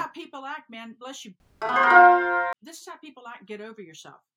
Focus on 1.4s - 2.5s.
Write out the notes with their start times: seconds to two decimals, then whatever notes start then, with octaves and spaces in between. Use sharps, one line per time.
1.62 A3
1.69 B3
1.76 C5
1.83 A#4
1.90 F4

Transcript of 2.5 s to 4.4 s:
This is how people act. Get over yourself."